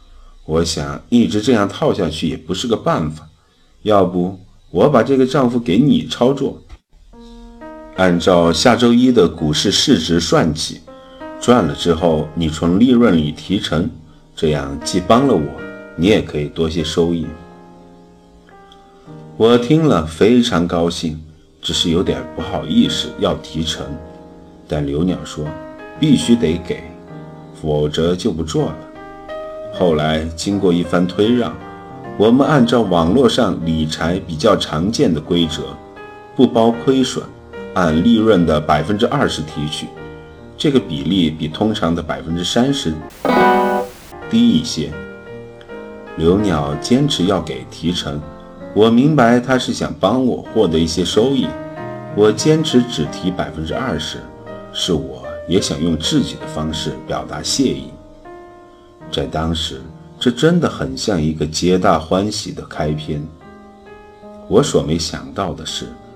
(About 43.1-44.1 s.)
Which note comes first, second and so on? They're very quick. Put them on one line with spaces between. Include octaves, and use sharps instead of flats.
D#4 B3 G#3 F#4 G3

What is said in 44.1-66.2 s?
低一些。刘鸟坚持要给提成，我明白他是想帮我获得一些收益。我坚持只提百分之二十，是我也想用自己的方式表达谢意。在当时，这真的很像一个皆大欢喜的开篇。我所没想到的是，